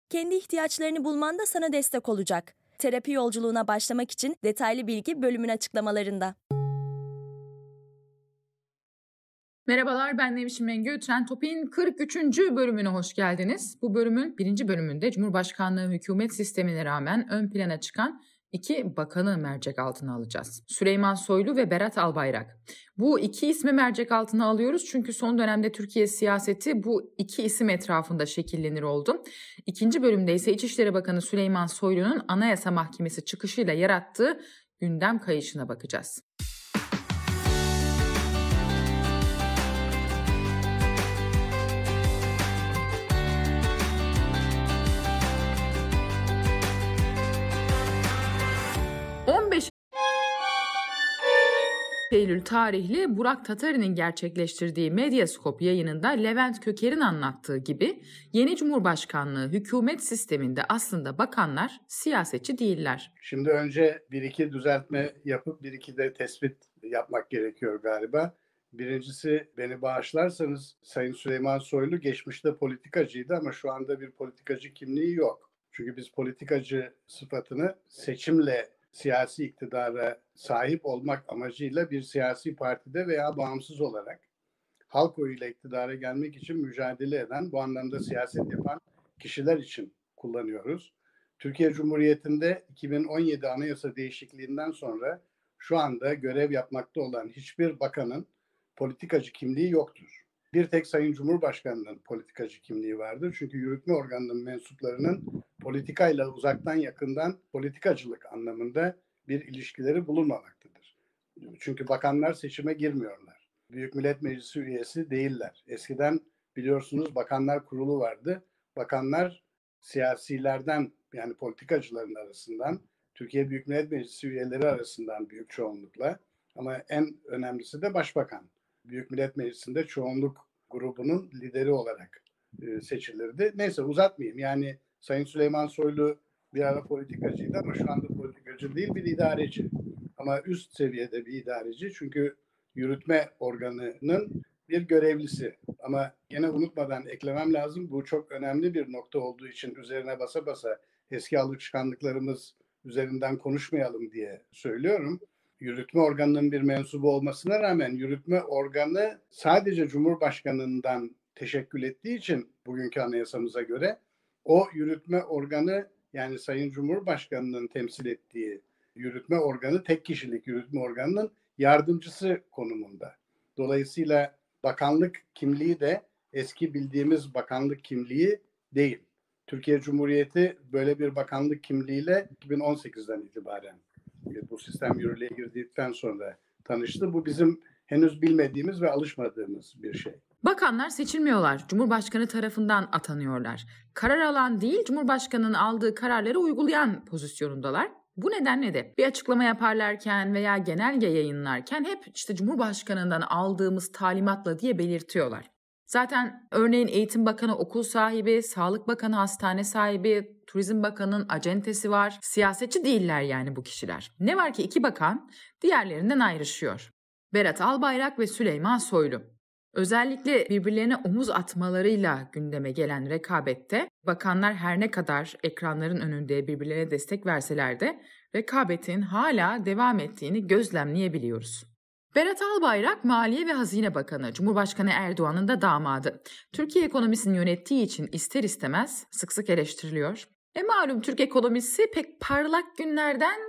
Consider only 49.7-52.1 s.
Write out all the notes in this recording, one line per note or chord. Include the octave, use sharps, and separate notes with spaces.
C5 G#5
G5 C#6 D6 F#6
F#6 A6
A#4 B4 C#5 D5 A5 A6
A#6